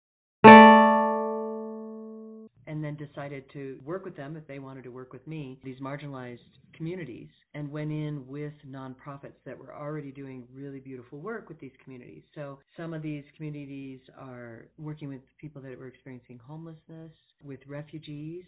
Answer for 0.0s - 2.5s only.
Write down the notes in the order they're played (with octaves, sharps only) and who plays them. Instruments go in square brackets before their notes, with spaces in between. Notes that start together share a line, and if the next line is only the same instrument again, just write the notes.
[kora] A3 D5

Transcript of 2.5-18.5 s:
and then decided to work with them if they wanted to work with me, these marginalized communities, and went in with nonprofits that were already doing really beautiful work with these communities. So some of these communities are working with people that were experiencing homelessness, with refugees.